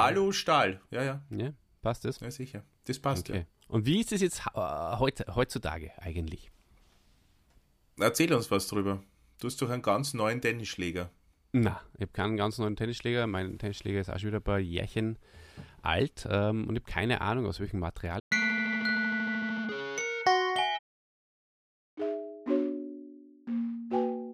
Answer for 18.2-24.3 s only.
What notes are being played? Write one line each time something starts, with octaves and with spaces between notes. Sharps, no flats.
A3 A#3 F#6 B6 C7 D7
F#6
C#4 G#4
A#4 C#7
F#4 C6 A#6
E5 G#5 G7
D#4 G#4 E5
B3 D4 F#4 C#5
A#3
A#3 F#4 B4 G5 G#5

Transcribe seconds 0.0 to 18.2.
Alu, Stahl. Ja, ja, Ja, passt das? ja, sicher. Das passt, Okay. Und wie ist es jetzt äh, heut, heutzutage eigentlich? ja. Erzähl uns was drüber. Du hast doch einen ganz neuen Tennisschläger. Na, ich habe keinen ganz neuen Tennisschläger. Mein Tennisschläger ist auch schon wieder ein paar Jährchen alt ähm, und ich habe keine Ahnung, aus welchem Material